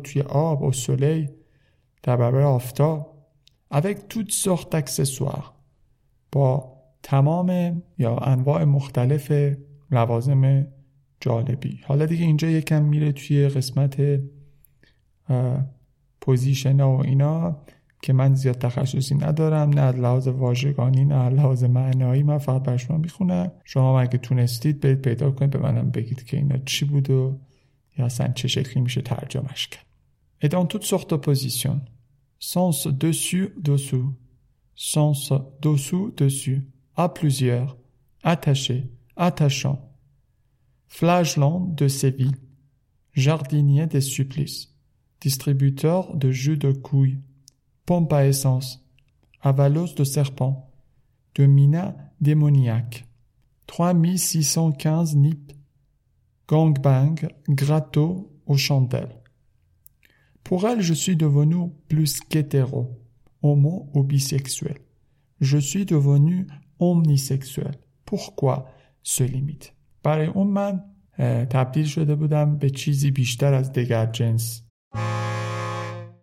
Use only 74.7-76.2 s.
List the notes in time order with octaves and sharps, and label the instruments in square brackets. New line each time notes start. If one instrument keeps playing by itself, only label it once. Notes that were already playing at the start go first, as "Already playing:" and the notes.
[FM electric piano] A2 [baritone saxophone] F3 [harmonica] G#3 C#4 G#4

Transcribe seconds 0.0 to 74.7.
توی آب و سلی در برابر آفتاب. Avec toutes sortes d'accessoires. با تمام یا انواع مختلف لوازم جالبی. حالا دیگه اینجا یکم میره توی قسمت پوزیشن و اینا. که من زیاد تخصصی ندارم نه لحاظ واژگانی نه لحاظ معنایی من فقط بر شما می‌خونم شما اگه تونستید برید پیدا کنید به منم بگید که اینا چی بود و یا اصلا چه شکلی میشه ترجمهش کرد et dans toutes sortes de positions sens dessus dessous sens dessous dessus à plusieurs attaché attachant flagellant de Séville jardinier des supplices distributeur de jus de couilles pompe à essence avalos de serpent de mina démoniaque 3615 nippes gangbang, gratto aux chandelles. Pour elle, je suis devenu plus qu'hétéro, homo ou bisexuel. Je suis devenu omnisexuel. Pourquoi ce limite برای اون من تبدیل شده بودم به چیزی بیشتر از دیگر جنس